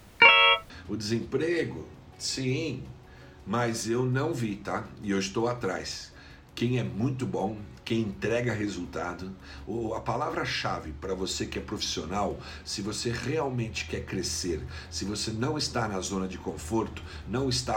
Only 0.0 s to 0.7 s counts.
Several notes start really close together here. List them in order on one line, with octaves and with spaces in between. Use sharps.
A#4 C#5 E5